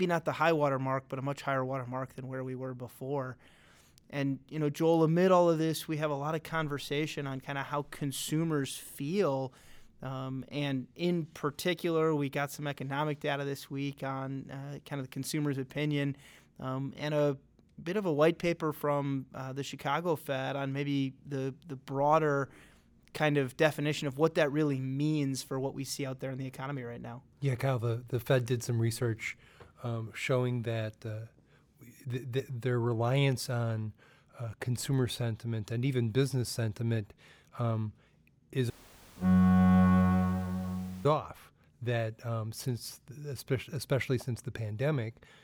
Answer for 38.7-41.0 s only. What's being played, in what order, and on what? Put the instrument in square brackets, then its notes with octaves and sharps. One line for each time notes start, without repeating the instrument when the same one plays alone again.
[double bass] F#2 F#3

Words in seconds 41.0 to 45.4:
off. That um, since, especially, especially since the pandemic,